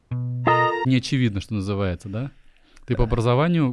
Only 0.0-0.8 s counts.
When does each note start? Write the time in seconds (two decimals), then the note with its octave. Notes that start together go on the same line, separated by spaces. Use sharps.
0.11 B2
0.47 F4 A4 A#4 D#5 A#5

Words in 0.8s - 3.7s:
не очевидно, что называется, да? Ты по образованию,